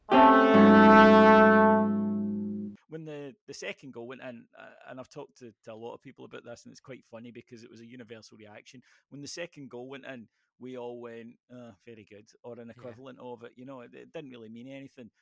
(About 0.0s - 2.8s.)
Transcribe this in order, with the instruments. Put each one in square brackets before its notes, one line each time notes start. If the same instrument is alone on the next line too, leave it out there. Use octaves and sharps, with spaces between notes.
[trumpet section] A3 [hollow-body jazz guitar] C4 C#4 G4
[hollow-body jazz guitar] G#2 F#3 C#4